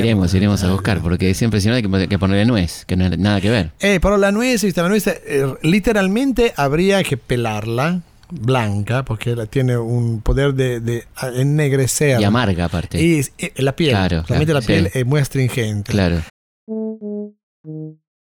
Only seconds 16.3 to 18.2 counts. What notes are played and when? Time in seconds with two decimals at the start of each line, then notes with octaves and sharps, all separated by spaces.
16.68 A3
17.01 G#3
17.65 D#3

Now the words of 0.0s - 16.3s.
iremos, iremos a Ah, buscar, porque es impresionante que, que ponerle nuez, que no hay nada que ver. Eh, pero la nuez, la nuez eh, literalmente habría que pelarla blanca porque tiene un poder de, de ennegrecer. Y amarga aparte. Y eh, la piel, Claro, realmente claro, la piel sí. es muy astringente. Claro.